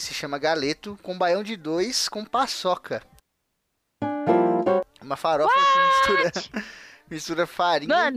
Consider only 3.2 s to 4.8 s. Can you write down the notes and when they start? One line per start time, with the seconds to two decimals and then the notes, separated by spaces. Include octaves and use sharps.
4.02 D4 G#5
4.26 F3 G3 A#3 E4 C5
4.66 G3 F#4 G4 C5 C#5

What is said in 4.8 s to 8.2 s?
Uma farofa que mistura, mistura farinha Mano.